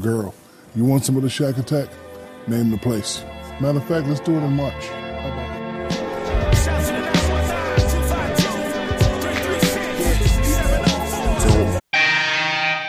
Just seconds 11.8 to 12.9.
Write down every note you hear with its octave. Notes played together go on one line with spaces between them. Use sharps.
D#5 G5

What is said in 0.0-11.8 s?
girl. You want some of the Shaq Attack? Name the place. Matter of fact, let's do it in March. Don't